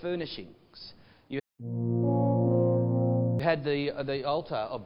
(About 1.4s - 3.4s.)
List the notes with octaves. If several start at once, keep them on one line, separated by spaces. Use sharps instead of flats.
A#2 F3
C#4
C4
C4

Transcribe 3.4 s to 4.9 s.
had the, the altar of